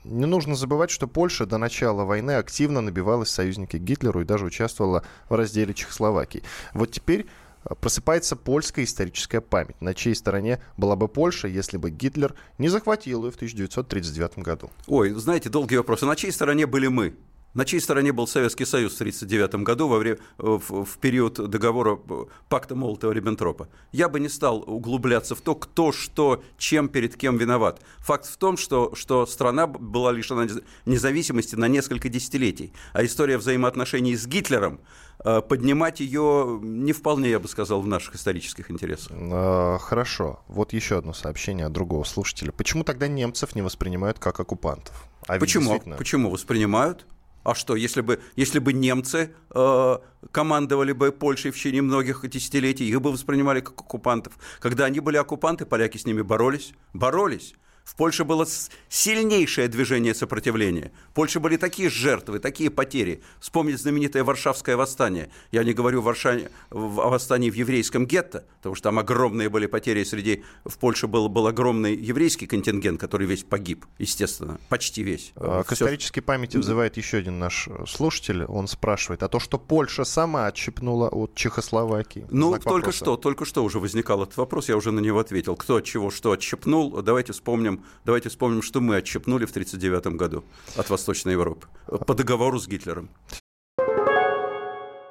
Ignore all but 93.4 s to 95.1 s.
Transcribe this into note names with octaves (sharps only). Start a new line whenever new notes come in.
C5
A4
G#4
C#5
F#5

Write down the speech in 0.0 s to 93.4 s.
Не нужно забывать, что Польша до начала войны активно набивалась союзники Гитлеру и даже участвовала в разделе Чехословакии. Вот теперь просыпается польская историческая память. На чьей стороне была бы Польша, если бы Гитлер не захватил ее в 1939 году? Ой, знаете, долгий вопрос. А на чьей стороне были мы? На чьей стороне был Советский Союз в 1939 году во время, в, в период договора пакта Молотова-Риббентропа? Я бы не стал углубляться в то, кто, что, чем, перед кем виноват. Факт в том, что, что страна была лишена независимости на несколько десятилетий, а история взаимоотношений с Гитлером, э, поднимать ее не вполне, я бы сказал, в наших исторических интересах. Э, хорошо. Вот еще одно сообщение от другого слушателя. Почему тогда немцев не воспринимают как оккупантов? А Почему? Действительно... Почему воспринимают? А что, если бы, если бы немцы э, командовали бы Польшей в течение многих десятилетий, их бы воспринимали как оккупантов. Когда они были оккупанты, поляки с ними боролись, боролись. В Польше было сильнейшее движение сопротивления. В Польше были такие жертвы, такие потери. Вспомнить знаменитое Варшавское восстание. Я не говорю Варшане, о восстании в еврейском гетто, потому что там огромные были потери среди... В Польше был, был огромный еврейский контингент, который весь погиб, естественно, почти весь. А, к Все... исторической памяти взывает еще один наш слушатель. Он спрашивает, а то, что Польша сама отщепнула от Чехословакии? Ну, Знак только вопроса. что, только что уже возникал этот вопрос, я уже на него ответил. Кто от чего что отщепнул, давайте вспомним давайте вспомним, что мы отщепнули в 1939 году от Восточной Европы по договору с Гитлером.